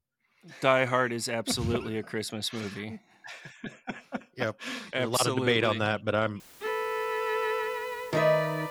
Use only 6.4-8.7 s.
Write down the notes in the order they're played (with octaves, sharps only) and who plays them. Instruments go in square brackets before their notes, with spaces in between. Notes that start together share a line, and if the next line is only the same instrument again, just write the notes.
[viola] A4 B4
[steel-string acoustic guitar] D#3 D#4 E5 [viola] B4 D5